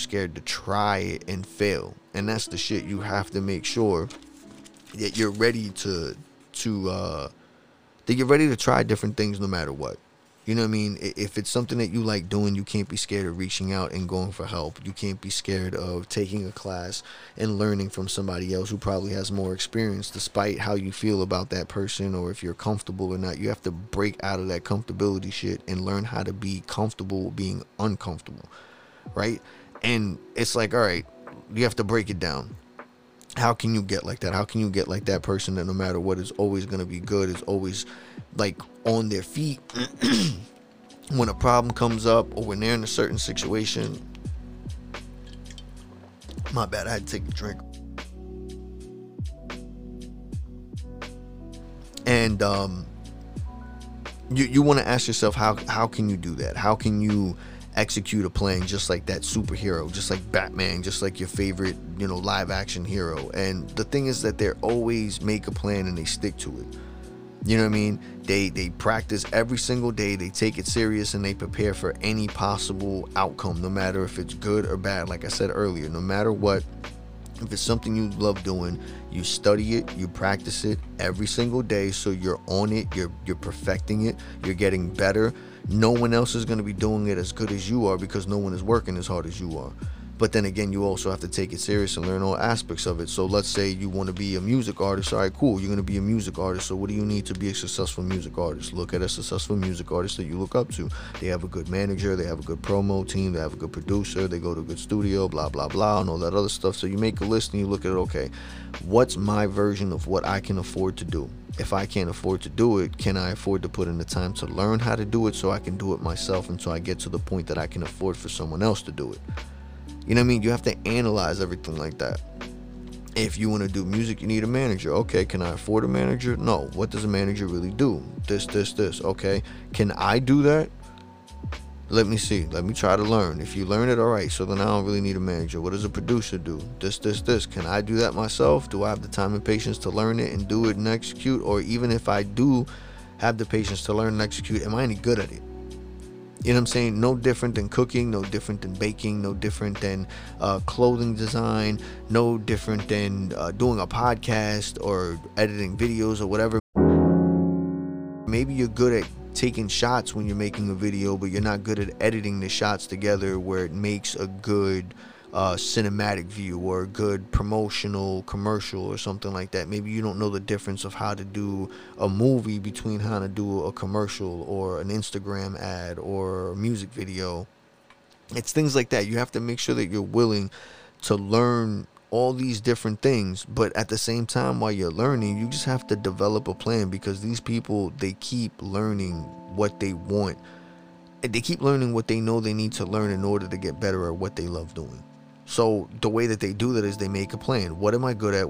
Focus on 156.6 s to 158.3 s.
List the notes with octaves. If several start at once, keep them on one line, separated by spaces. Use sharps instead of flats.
E2 D#3 G#3 C#4 F#4
F2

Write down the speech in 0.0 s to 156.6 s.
scared to try it and fail. And that's the shit you have to make sure that you're ready to to uh that you're ready to try different things no matter what. You know what I mean? If it's something that you like doing, you can't be scared of reaching out and going for help. You can't be scared of taking a class and learning from somebody else who probably has more experience, despite how you feel about that person or if you're comfortable or not. You have to break out of that comfortability shit and learn how to be comfortable being uncomfortable, right? And it's like, all right, you have to break it down how can you get like that? How can you get like that person that no matter what is always going to be good, is always like on their feet when a problem comes up or when they're in a certain situation? My bad, I had to take a drink. And um you you want to ask yourself how how can you do that? How can you execute a plan just like that superhero, just like Batman, just like your favorite, you know, live action hero. And the thing is that they always make a plan and they stick to it. You know what I mean? They they practice every single day. They take it serious and they prepare for any possible outcome, no matter if it's good or bad. Like I said earlier, no matter what, if it's something you love doing, you study it, you practice it every single day so you're on it, you're you're perfecting it, you're getting better no one else is going to be doing it as good as you are because no one is working as hard as you are. But then again you also have to take it serious and learn all aspects of it. So let's say you want to be a music artist all right cool you're going to be a music artist. So what do you need to be a successful music artist? Look at a successful music artist that you look up to. They have a good manager they have a good promo team they have a good producer they go to a good studio blah blah blah and all that other stuff. So you make a list and you look at it okay what's my version of what i can afford to do? If I can't afford to do it, can I afford to put in the time to learn how to do it so I can do it myself until I get to the point that I can afford for someone else to do it? You know what I mean? You have to analyze everything like that. If you want to do music, you need a manager. Okay, can I afford a manager? No. What does a manager really do? This, this, this. Okay. Can I do that? Let me see. Let me try to learn. If you learn it, all right. So then I don't really need a manager. What does a producer do? This, this, this. Can I do that myself? Do I have the time and patience to learn it and do it and execute? Or even if I do have the patience to learn and execute, am I any good at it? You know what I'm saying? No different than cooking, no different than baking, no different than uh, clothing design, no different than uh, doing a podcast or editing videos or whatever.